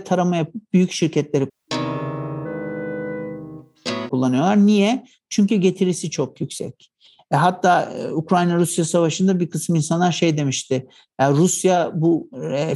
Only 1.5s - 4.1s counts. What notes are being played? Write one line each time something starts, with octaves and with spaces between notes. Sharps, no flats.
E2 C3 D#3 D#4 E4
C#3
D3 G#3 B4
A2 F#3 B3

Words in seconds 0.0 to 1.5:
tarama yapıp büyük şirketleri